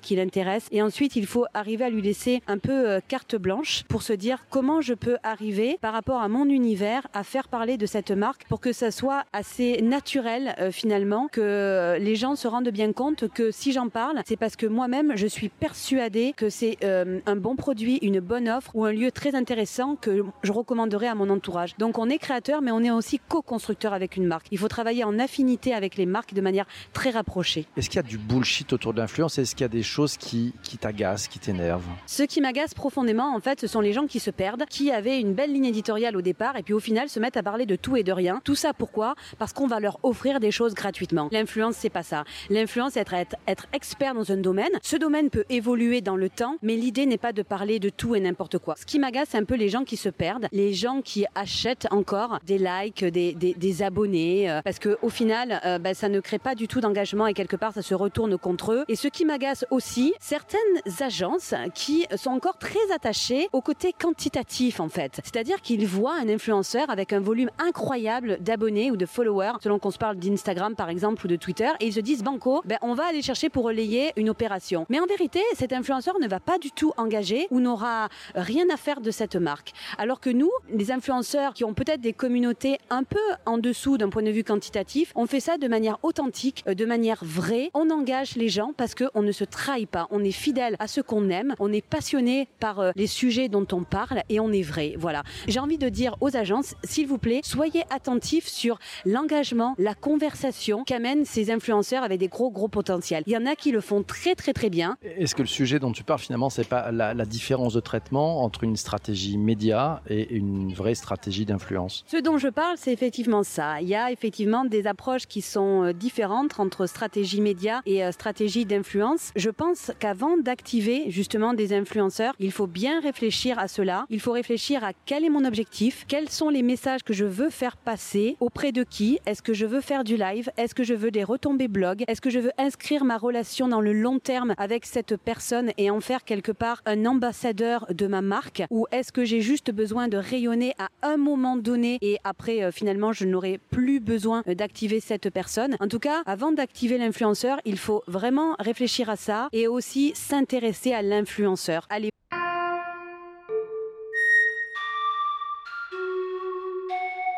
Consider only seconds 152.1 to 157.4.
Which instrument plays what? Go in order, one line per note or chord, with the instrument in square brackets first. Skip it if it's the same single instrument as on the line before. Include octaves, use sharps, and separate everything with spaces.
[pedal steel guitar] F4
[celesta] A4
[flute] A#6
[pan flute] D6
F6
F#4
F#5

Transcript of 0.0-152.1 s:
qui l'intéressent. Et ensuite il faut arriver à lui laisser un peu euh, carte blanche pour se dire comment je peux arriver par rapport à mon univers à faire parler de cette marque pour que ça soit assez naturel euh, finalement que euh, les gens se rendent bien compte que si j'en parle, c'est parce que moi-même, je suis persuadée que c'est euh, un bon produit, une bonne offre ou un lieu très intéressant que je recommanderais à mon entourage. Donc on est créateur, mais on est aussi co-constructeur avec une marque. Il faut travailler en affinité avec les marques de manière très rapprochée. Est-ce qu'il y a du bullshit autour de l'influence? Est-ce qu'il y a des choses qui, qui t'agacent, qui t'énervent? Ce qui m'agace profondément, en fait, ce sont les gens qui se perdent, qui avaient une belle ligne éditoriale au départ et puis au final se mettent à parler de tout et de rien. Tout ça pourquoi? Parce qu'on va leur offrir des choses gratuitement. L'influence, c'est pas ça. L'influence, c'est être, être, expert dans un domaine. Ce domaine peut évoluer dans le temps, mais l'idée n'est pas de parler de tout et n'importe quoi. Ce qui m'agace, c'est un peu les gens qui se perdent, les gens qui achètent encore des likes, des, des, des abonnés, euh, parce que au final, euh, ben, ça ne crée pas du tout d'engagement et quelque part, ça se retourne contre eux. Et ce qui m'agace aussi, certaines agences qui sont encore très attachées au côté quantitatif, en fait. C'est-à-dire qu'ils voient un influenceur avec un volume incroyable d'abonnés ou de followers, selon qu'on se parle d'Instagram, par exemple, ou de Twitter, et ils se disent banco, ben on va aller chercher pour relayer une opération. Mais en vérité, cet influenceur ne va pas du tout engager ou n'aura rien à faire de cette marque. Alors que nous, les influenceurs qui ont peut-être des communautés un peu en dessous d'un point de vue quantitatif, on fait ça de manière authentique, euh, de manière vraie. On engage les gens parce qu'on ne se trahit pas. On est fidèle à ce qu'on aime. On est passionné par euh, les sujets dont on parle et on est vrai. Voilà. J'ai envie de dire aux agences, s'il vous plaît, soyez attentifs sur l'engagement, la conversation qu'amènent ces influenceurs avec des gros gros potentiels. Il y en a qui le font très très très bien. Est-ce que le sujet dont tu parles finalement c'est pas la, la, différence de traitement entre une stratégie média et une vraie stratégie d'influence? Ce dont je parle c'est effectivement ça. Il y a effectivement des approches qui sont euh, différentes entre stratégie média et euh, stratégie d'influence. Je pense qu'avant d'activer justement des influenceurs, il faut bien réfléchir à cela. Il faut réfléchir à quel est mon objectif, quels sont les messages que je veux faire passer, auprès de qui, est-ce que je veux faire du live, est-ce que je veux des retours blog Est-ce que je veux inscrire ma relation dans le long terme avec cette personne et en faire quelque part un ambassadeur de ma marque? Ou est-ce que j'ai juste besoin de rayonner à un moment donné et après euh, finalement je n'aurai plus besoin euh, d'activer cette personne? En tout cas, avant d'activer l'influenceur, il faut vraiment réfléchir à ça et aussi s'intéresser à l'influenceur. Aller